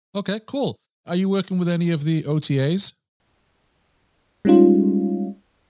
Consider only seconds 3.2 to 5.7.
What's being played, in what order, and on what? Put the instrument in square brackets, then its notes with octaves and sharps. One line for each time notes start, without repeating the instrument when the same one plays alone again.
[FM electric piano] G3 G#3 C#4 D#4 F4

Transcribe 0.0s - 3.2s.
Okay, cool. Are you working with any of the OTAs?